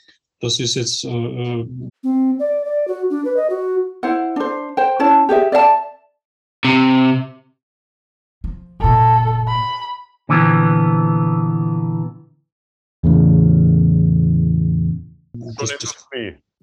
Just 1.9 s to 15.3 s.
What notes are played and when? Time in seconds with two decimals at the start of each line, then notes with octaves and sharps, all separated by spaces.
2.04 C4
2.39 D5
2.65 D5
2.88 F#4
3.10 D4
3.25 B4
3.37 D#5
3.50 F#4
4.03 E4 C5 F#5
4.36 D4 C5
4.77 C5 G5
4.99 C#4 E4 C#5 A5
5.29 G4 G#4 C#5 E5
5.52 D5 E5 F5 A5
6.65 C3
8.44 F3
8.80 F#1 A#2 A4
9.48 B5
10.29 A#2 D3 E3 F3 B3
13.04 E2 A2 C#3